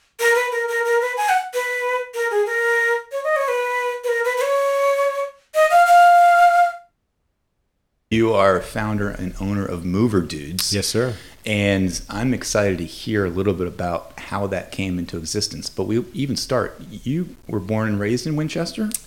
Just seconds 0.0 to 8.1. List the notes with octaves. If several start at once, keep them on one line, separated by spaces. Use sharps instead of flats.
A#4
B4
A#4
A#4
A#4
B4
G#5
F#5
B4
A#4
G#4
A#4
C#5
D#5
C#5
B4
B4
A#4
B4
B4
C#5
D#5
F5
F5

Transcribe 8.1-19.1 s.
you are founder and owner of Mover Dudes. Yes, sir. And I'm excited to hear a little bit about how that came into existence. But we even start. You were born and raised in Winchester.